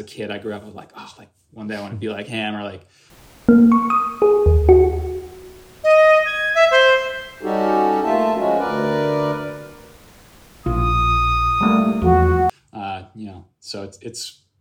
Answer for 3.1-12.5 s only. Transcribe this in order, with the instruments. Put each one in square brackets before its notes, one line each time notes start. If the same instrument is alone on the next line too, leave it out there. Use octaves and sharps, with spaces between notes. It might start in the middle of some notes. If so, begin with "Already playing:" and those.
[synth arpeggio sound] A#3
C#6
D#6
G#4
D#2
F#4
[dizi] D#5
G#6
E5
C5
[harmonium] G3 C#4 D#4 F#4 G4 A4
A3 A#3 F4 E5 A5
F3 G#3 C#4 F#4
D2 A#4 B4 D5
[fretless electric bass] A#1 [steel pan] F4 [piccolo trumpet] D#6
[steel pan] G3 A3 A#3
[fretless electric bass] E2 [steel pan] F3 [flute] F#4